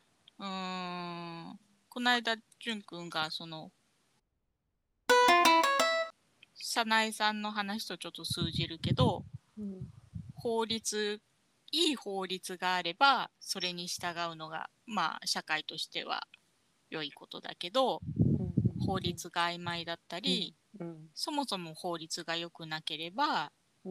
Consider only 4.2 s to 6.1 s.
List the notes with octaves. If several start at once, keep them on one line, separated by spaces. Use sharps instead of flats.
B4
F4
E4
C#5
E5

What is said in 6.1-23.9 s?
早苗さんの話とちょっと通じるけどうん法律いい法律があればそれに従うのがまあ社会としては良いことだけどうん法律が曖昧だったり、うんそもそも法律が良くなければ